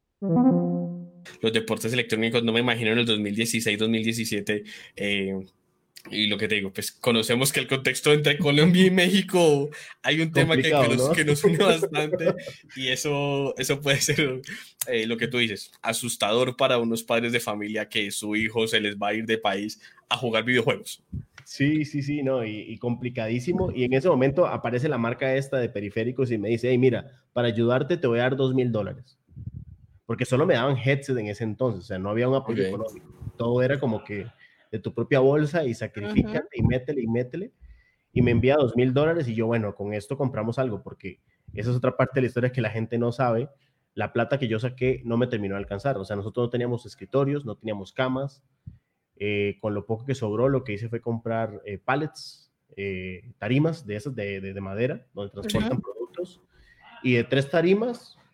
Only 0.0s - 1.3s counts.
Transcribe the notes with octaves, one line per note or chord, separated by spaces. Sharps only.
G3
E3
B3
C4
F3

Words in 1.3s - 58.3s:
los deportes electrónicos. No me imagino en el 2016, 2017. Eh, y lo que te digo, pues conocemos que el contexto entre Colombia y México hay un tema que, nos, une bastante y eso, eso puede ser eh, lo que tú dices, asustador para unos padres de familia que su hijo se les va a ir de país a jugar videojuegos. Sí, sí, sí, no, y, complicadísimo. Y en ese momento aparece la marca esta de periféricos y me dice, hey, mira, para ayudarte te voy a dar dos mil dólares. Porque solo me daban headset en ese entonces, o sea, no había un apoyo económico. Todo era como que de tu propia bolsa y sacrifícate y métele y métele. Y me envía dos mil dólares y yo, bueno, con esto compramos algo, porque esa es otra parte de la historia que la gente no sabe. La plata que yo saqué no me terminó de alcanzar. O sea, nosotros no teníamos escritorios, no teníamos camas. Eh, con lo poco que sobró, lo que hice fue comprar eh, pallets, eh, tarimas de esas de, de, madera, donde transportan productos. Y de tres tarimas,